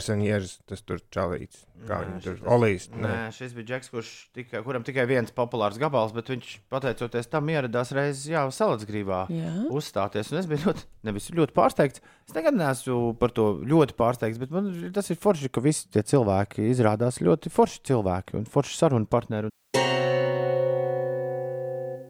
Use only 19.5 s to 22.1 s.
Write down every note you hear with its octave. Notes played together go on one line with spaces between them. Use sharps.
C3 B3 C4 F#4 C#5 A#5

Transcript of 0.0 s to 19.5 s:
and years, tas tur čalīts. Kā viņi tur olīs. Nē, šis bija Džeks, kurš tikai, kuram tikai viens populārs gabals, bet viņš pateicoties tam ieradās reizes jau salacgrībā uzstāties. Un es biju ļoti, nevis ļoti pārsteigts. Es nekad neesmu par to ļoti pārsteigts, bet man tas ir forši, ka visi tie cilvēki izrādās ļoti forši cilvēki un forši sarunu partneri.